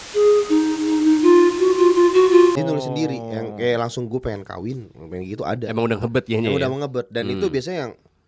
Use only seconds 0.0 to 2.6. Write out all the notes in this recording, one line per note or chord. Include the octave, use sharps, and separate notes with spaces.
G#4
D#4
D#4
D#4
F4
F#4
F4
F4
F#4
F4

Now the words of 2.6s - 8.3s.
Dia nulis sendiri yang kayak langsung gue pengen kawin, pengen gitu ada. Emang udah ngebet ya yang ya? udah ngebet dan itu biasanya yang